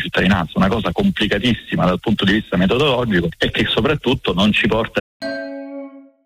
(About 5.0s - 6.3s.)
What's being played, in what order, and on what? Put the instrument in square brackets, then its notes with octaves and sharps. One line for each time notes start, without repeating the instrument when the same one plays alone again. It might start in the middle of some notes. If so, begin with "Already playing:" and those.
[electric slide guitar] C#4 [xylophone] E5 G6